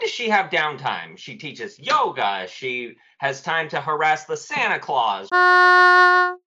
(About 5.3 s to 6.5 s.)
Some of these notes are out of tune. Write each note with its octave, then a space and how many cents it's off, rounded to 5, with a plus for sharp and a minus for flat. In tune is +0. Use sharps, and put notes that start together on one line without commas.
F#4 -40